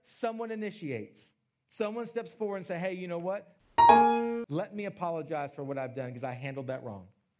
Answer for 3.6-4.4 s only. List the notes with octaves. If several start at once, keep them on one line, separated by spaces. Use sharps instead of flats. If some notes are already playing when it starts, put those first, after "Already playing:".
A#5
A#3 G#5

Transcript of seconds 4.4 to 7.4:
Let me apologize for what I've done because I handled that wrong.